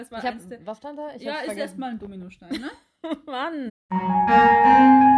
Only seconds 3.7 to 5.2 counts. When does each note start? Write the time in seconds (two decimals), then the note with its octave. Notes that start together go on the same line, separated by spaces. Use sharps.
3.91 F#3 A#5
4.10 G#5
4.27 A#3 G#5
4.46 A#5
4.64 C4 G#5
5.01 G#5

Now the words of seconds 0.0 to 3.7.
Das war Ich hab, der. was stand da? Ich ja, ist erstmal ein Dominostein, ne? Mann.